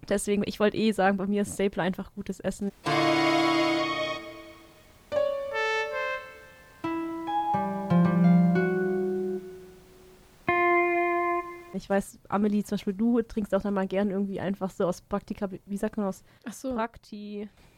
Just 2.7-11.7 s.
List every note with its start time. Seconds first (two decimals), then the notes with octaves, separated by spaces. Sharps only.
2.86 A#2 D3 E4 D#5 F5 F#5 C#6
5.12 C#5 D5
5.54 A4
5.93 C5
6.84 E4
7.27 G#5
7.54 G3
7.90 F3
8.05 G3
8.24 F5
8.55 F#4
10.49 F4